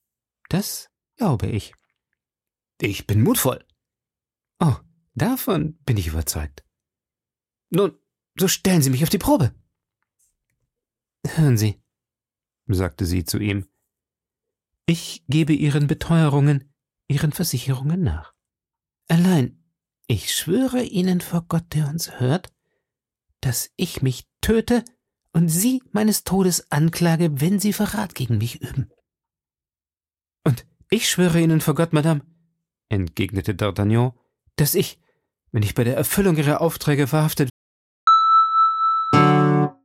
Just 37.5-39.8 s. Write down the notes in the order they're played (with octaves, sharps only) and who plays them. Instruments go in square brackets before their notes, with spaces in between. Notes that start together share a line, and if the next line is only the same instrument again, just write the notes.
[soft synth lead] E6
[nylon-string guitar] D3 F#3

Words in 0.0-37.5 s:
Das glaube ich. Ich bin mutvoll. Oh, davon bin ich überzeugt. Nun, so stellen Sie mich auf die Probe. Hören Sie, sagte sie zu ihm, ich gebe Ihren Beteuerungen, Ihren Versicherungen nach. Allein, ich schwöre Ihnen vor Gott, der uns hört, dass ich mich töte und Sie meines Todes anklage, wenn Sie Verrat gegen mich üben. Und ich schwöre Ihnen vor Gott, Madame, entgegnete D'Artagnan, dass ich, wenn ich bei der Erfüllung Ihrer Aufträge verhaftet